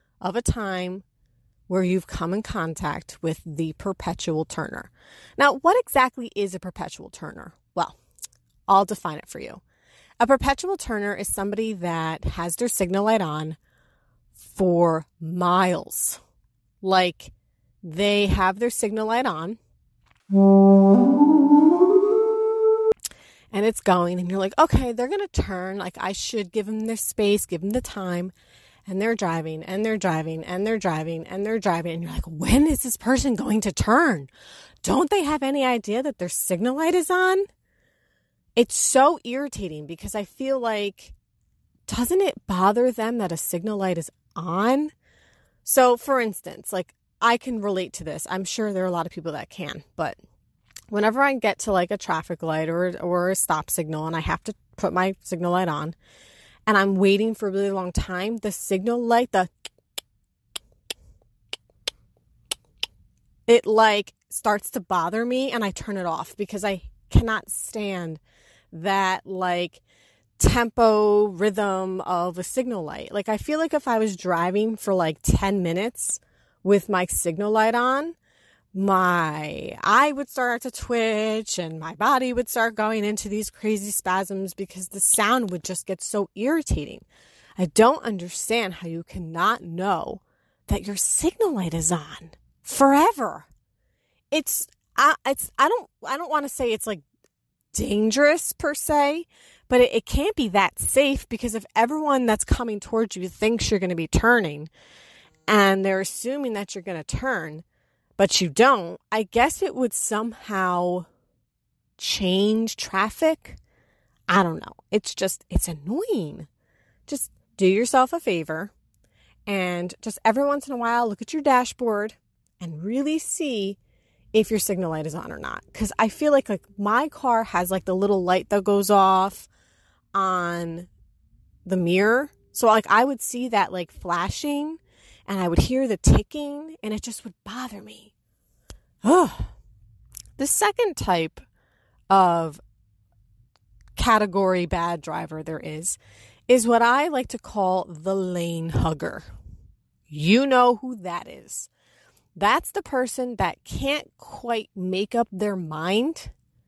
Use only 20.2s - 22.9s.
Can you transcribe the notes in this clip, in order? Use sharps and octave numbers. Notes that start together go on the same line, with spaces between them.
G3
B3
C#4
D4
D#4
C#4
D4
D#4
F4
F#4
G#4
G#4
A4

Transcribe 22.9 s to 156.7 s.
and it's going, and you're like, okay, they're going to turn. Like I should give them their space, give them the time. And they're driving and they're driving and they're driving and they're driving. And you're like, when is this person going to turn? Don't they have any idea that their signal light is on? It's so irritating because I feel like, doesn't it bother them that a signal light is on? So, for instance, like I can relate to this. I'm sure there are a lot of people that can, but whenever I get to like a traffic light or or a stop signal and I have to put my signal light on and I'm waiting for a really long time, the signal light, the it like starts to bother me and I turn it off because I cannot stand that like tempo rhythm of a signal light. Like I feel like if I was driving for like 10 minutes with my signal light on, my eye would start to twitch and my body would start going into these crazy spasms because the sound would just get so irritating. I don't understand how you cannot know that your signal light is on forever. It's I it's I don't I don't want to say it's like dangerous per se, but it, it can't be that safe because if everyone that's coming towards you thinks you're going to be turning, and they're assuming that you're going to turn, but you don't, I guess it would somehow change traffic. I don't know. It's just, it's annoying. Just do yourself a favor and just every once in a while look at your dashboard and really see if your signal light is on or not. Cause I feel like like my car has like the little light that goes off on the mirror. So like I would see that like flashing and I would hear the ticking and it just would bother me. Oh. The second type of category bad driver there is is what I like to call the lane hugger. You know who that is. That's the person that can't quite make up their mind